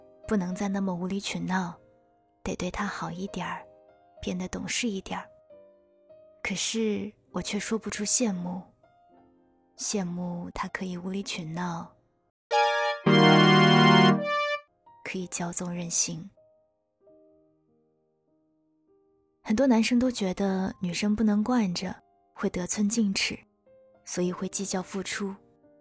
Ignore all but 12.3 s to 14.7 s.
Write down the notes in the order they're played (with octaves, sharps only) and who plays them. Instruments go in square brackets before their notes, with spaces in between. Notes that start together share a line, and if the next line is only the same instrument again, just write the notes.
[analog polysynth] A#4 D5 G#5
[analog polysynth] D#3 G3 A#3 [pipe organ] F4 F#4 C6
[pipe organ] D5